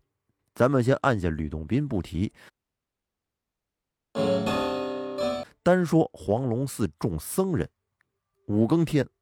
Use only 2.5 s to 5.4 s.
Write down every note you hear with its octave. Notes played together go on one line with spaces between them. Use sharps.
A2 C#3 E3 F#3
G2 C3 D#4 F#4 A5 D#6
B3 E4 D5